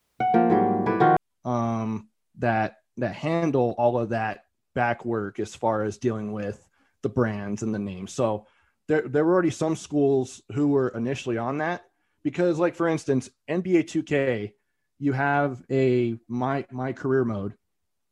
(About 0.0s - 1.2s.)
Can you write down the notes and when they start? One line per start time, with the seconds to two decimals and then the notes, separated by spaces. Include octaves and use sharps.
0.20 F#5
0.34 F3 A#3
0.50 G#2 F#3 G3
0.86 E4 A4 B4 D5
1.00 D#3 F3 F4 F#4